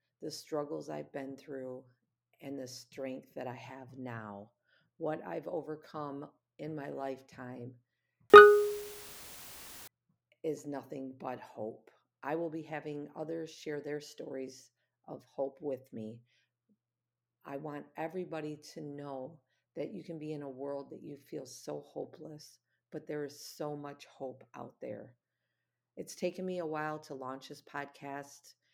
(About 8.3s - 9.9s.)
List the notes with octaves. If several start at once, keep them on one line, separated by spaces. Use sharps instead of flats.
G#4 D#6 F#6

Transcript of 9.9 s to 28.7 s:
is nothing but hope. I will be having others share their stories of hope with me. I want everybody to know that you can be in a world that you feel so hopeless, but there is so much hope out there. It's taken me a while to launch this podcast